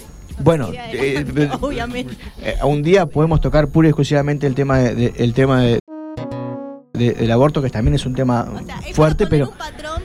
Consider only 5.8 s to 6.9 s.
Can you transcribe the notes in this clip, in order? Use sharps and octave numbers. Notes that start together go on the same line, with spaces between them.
D#4
B2 D#3 C#4
B2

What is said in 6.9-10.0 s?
de- del aborto, que también es un tema O sea, es fuerte, pero un patrón